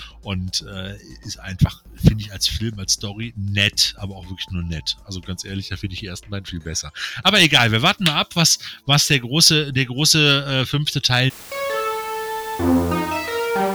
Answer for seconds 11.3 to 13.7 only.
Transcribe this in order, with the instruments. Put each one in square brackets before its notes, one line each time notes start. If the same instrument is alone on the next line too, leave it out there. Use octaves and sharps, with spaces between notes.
[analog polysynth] C#5
A4
F2
D#4
E5
A#4
G3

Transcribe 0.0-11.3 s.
und äh, ist einfach, finde ich, als Film, als Story nett, aber auch wirklich nur nett. Also ganz ehrlich, da finde ich die ersten beiden viel besser. Aber egal, wir warten mal ab, was, was der große, der große äh, fünfte Teil